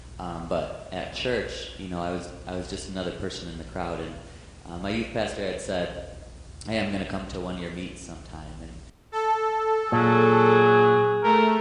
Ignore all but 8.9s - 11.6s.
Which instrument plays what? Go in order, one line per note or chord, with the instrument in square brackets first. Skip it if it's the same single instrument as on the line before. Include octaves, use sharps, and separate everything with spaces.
[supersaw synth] A4
[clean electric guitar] A#2 [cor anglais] F#3 [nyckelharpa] G#4
[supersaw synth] A3 [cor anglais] A#4